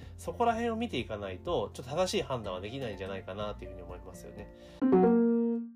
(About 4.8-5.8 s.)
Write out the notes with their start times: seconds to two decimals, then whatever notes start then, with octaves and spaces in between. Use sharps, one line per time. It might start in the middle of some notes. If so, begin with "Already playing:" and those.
4.82 C4
4.92 F#3
5.03 A#3